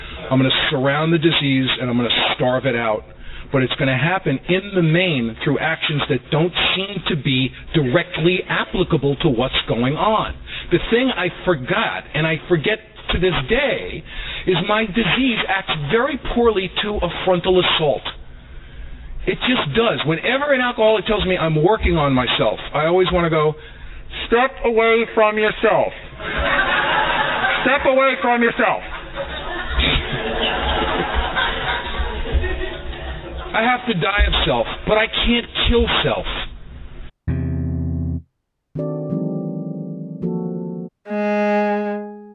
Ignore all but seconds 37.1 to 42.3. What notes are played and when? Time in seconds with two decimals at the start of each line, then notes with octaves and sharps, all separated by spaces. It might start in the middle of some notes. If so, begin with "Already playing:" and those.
37.28 E2 C3
38.75 D#3 C4 D4 F#4 A4 D5
39.10 E3 F#3 G#3 C4 D#4
40.22 F3 A#3 F#4 A4
41.09 G#3